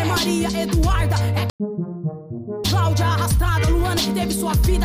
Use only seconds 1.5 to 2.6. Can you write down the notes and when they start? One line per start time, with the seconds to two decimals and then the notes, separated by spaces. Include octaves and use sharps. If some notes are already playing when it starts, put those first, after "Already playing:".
1.60 G#3
1.77 F3
2.03 D#3
2.30 A#2
2.47 G#3